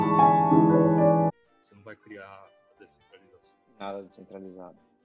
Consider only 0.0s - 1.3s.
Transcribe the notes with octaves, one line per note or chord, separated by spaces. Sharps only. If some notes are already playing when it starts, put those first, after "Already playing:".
Already playing: G#2 E3 G#3 A5 B5 C#6
G#5
G#2 E3 G#3
B4
C#5
D5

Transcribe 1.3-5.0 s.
você não vai criar a descentralização. Nada descentralizado.